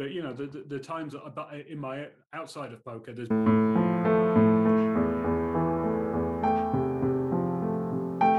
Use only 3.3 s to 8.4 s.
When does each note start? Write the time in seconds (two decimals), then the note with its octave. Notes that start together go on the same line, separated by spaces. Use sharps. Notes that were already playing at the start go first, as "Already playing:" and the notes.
Already playing: A2
3.46 A2
3.75 F3
4.05 A3
4.36 A2
4.65 A3
4.95 E2
5.24 E2
5.55 E3
5.84 A3
6.13 E2
6.43 A3 G5
6.73 C3
7.02 C3
7.32 F3
7.62 A3
7.92 C3
8.21 A3 G5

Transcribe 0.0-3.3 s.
But you know, the the, the times that but in my outside of poker, there's